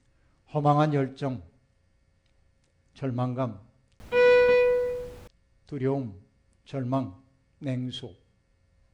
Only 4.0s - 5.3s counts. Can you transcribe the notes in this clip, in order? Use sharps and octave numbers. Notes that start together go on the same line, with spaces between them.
B4